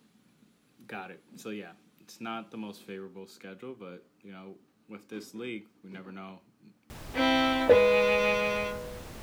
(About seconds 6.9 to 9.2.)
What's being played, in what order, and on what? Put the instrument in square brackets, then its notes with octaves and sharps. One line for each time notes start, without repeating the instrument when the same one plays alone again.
[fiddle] C4 E4
[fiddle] G#3 [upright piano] B4